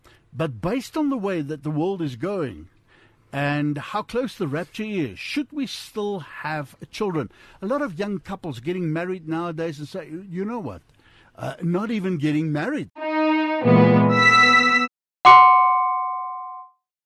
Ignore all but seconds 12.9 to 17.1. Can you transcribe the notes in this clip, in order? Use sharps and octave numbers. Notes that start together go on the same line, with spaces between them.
D#4
A#2 E3 G#3 B3
B3 E6 B6
F#5 C6 D6 C#7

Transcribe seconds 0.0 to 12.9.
But based on the way that the world is going, and how close the rapture is. Should we still have children? A lot of young couples getting married nowadays and say, you know what? Uh, not even getting married.